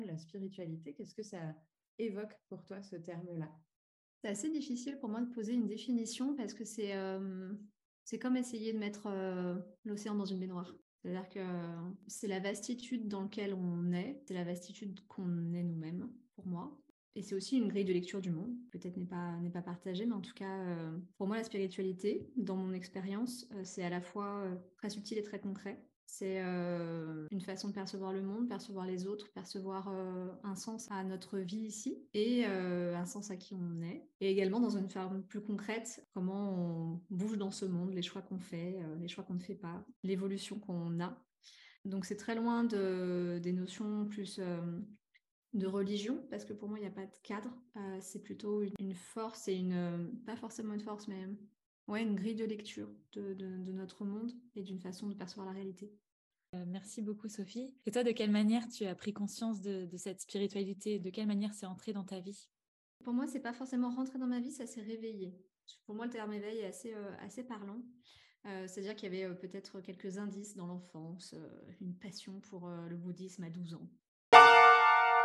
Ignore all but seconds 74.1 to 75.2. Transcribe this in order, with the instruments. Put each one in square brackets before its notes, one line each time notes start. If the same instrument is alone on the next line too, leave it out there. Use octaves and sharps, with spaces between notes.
[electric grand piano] A#4 F5 F#5 A5 D6 F#6